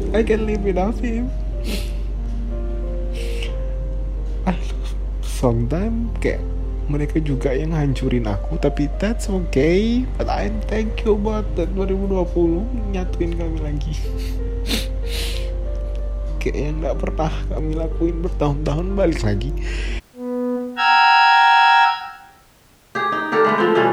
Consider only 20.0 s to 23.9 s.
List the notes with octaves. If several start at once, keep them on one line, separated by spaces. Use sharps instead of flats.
B3
F#5 G5 A#5 E6 F6 G#6
G4 G#4
D#4
D3 G4 A4 A#4
G#3 A3 B3
F3 C4
B2 E3 G3 C#4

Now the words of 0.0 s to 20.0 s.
I can live without him. I sometimes kayak mereka juga yang hancurin aku tapi that's okay. But I thank you buat 2020 nyatuin kami lagi. Kayak yang nggak pernah kami lakuin bertahun-tahun balik lagi.